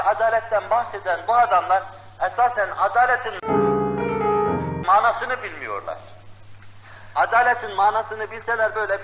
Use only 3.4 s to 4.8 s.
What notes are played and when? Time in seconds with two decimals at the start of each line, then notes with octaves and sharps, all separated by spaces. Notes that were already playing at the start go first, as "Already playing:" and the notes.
3.43 A4
3.48 D2 C#3 E3 G3 G#4
3.98 A#4
4.08 A4
4.21 G#4
4.32 A4
4.46 F2 C3 D#3 A#4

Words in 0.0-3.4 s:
adaletten bahseden bu adamlar esasen adaletin